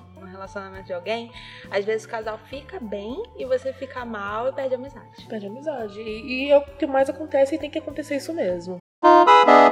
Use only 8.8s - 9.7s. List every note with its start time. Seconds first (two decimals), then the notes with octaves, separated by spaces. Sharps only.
9.04 D#4 F4
9.27 G#4 B4 B5 D#6 E6
9.47 B3 D4 G#4 D#5 E5